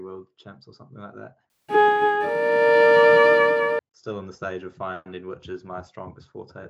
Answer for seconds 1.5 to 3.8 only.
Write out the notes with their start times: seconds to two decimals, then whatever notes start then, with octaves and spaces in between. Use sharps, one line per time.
1.71 G#4
2.26 A#4 D5